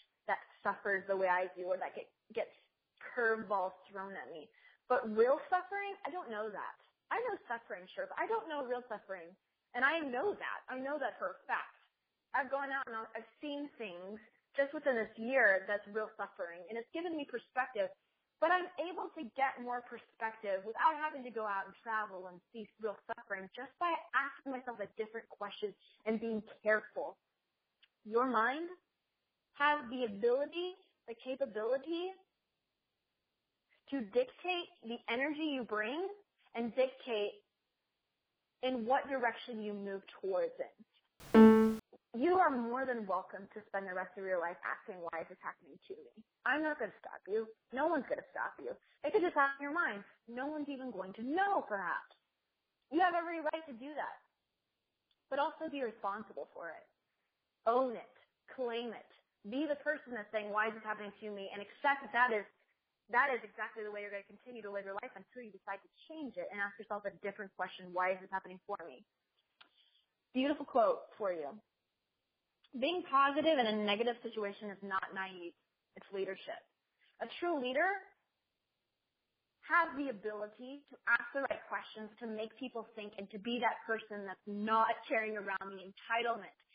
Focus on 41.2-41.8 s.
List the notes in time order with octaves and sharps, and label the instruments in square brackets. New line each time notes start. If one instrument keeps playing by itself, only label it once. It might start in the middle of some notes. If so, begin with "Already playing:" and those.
[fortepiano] A3